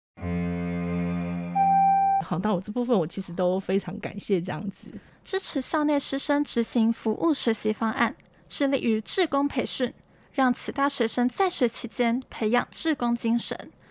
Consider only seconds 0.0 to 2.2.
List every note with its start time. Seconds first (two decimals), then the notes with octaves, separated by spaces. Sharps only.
0.19 F2
1.55 G5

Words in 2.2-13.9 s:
好，那我这部分我其实都非常感谢这样子。支持校内师生执行服务学习方案，致力于志工培训，让此大学生在学期间培养志工精神，